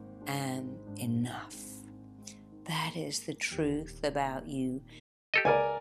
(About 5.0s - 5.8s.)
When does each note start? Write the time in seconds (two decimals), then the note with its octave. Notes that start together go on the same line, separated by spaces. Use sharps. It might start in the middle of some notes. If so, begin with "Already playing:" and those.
5.34 G4 A4 D#5
5.45 C#2 A#4 D5 G#5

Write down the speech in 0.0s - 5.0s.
am enough. That is the truth about you.